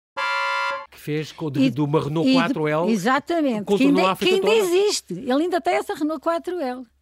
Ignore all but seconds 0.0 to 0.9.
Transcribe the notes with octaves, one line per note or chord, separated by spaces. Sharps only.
C#5 A5 B5 C6 D6 F6